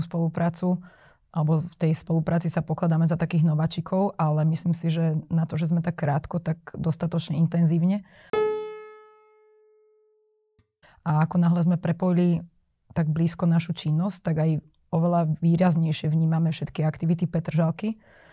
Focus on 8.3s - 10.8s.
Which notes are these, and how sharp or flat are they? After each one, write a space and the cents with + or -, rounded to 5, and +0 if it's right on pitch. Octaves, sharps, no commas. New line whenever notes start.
A4 -45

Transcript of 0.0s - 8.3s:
spoluprácu alebo v tej spolupráci sa pokladáme za takých nováčikov, ale myslím si, že na to, že sme tak krátko, tak dostatočne intenzívne.